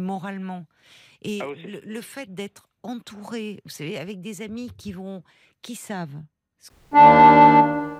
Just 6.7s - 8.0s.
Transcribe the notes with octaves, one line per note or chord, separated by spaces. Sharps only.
D#2 D4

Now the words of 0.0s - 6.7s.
moralement. Et Ah, aussi. le, le fait d'être entouré, vous savez, avec des amis qui vont, qui savent ce